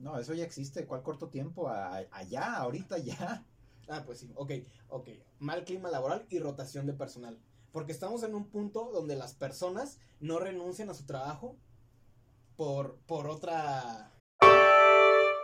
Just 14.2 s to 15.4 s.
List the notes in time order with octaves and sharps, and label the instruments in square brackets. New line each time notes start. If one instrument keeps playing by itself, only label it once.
[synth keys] G4 A4 [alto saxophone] D5 [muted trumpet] E5 [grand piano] C#6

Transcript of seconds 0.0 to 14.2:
No, eso ya existe. ¿Cuál corto tiempo? A- allá, ahorita ya. Ah, pues sí, ok, ok. Mal clima laboral y rotación de personal. Porque estamos en un punto donde las personas no renuncian a su trabajo por, por otra.